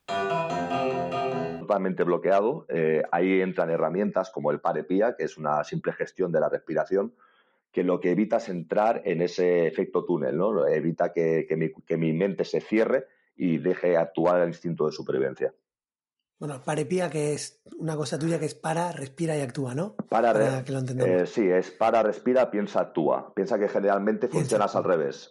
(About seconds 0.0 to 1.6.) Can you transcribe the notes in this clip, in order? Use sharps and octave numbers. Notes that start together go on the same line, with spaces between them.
G2 D4
E3
F2 C4
C3 F3
F2
C3 F3
E2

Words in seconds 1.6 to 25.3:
totalmente bloqueado, ahí entran herramientas como el parepía, que es una simple gestión de la respiración, que lo que evita es entrar en ese efecto túnel, ¿no? Evita que, mi, mente se cierre y deje actuar el instinto de supervivencia. Bueno, parepía, que es una cosa tuya que es para, respira y actúa, ¿no? Para, que lo eh, sí, es para, respira, piensa, actúa. Piensa que generalmente funcionas al revés.